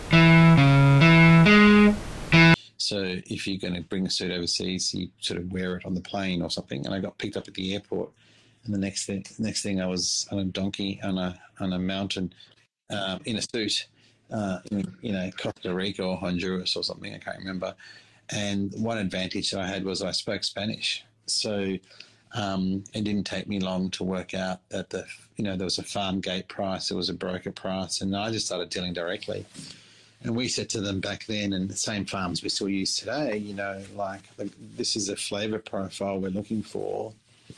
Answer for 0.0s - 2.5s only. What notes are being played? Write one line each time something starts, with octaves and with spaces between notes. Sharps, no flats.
E3
C#3
E3
G#3
E3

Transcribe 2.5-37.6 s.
So if you're going to bring a suit overseas, you sort of wear it on the plane or something. And I got picked up at the airport, and the next thing, next thing, I was on a donkey on a on a mountain um, in a suit, uh, in you know Costa Rica or Honduras or something. I can't remember. And one advantage that I had was I spoke Spanish, so um, it didn't take me long to work out that the you know there was a farm gate price, there was a broker price, and I just started dealing directly. And we said to them back then, and the same farms we still use today, you know, like this is a flavour profile we're looking for,